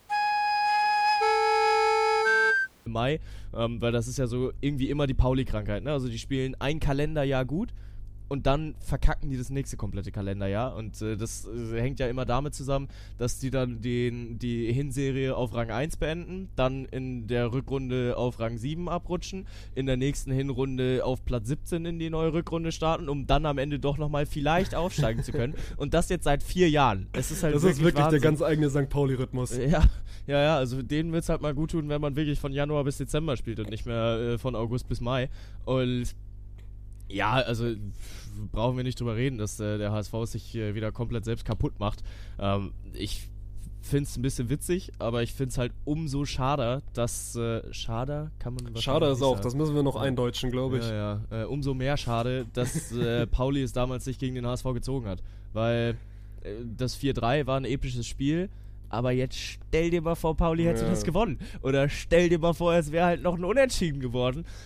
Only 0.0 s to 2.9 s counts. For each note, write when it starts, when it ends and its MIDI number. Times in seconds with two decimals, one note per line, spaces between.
0.10 2.22 80
1.21 2.50 69
2.25 2.64 91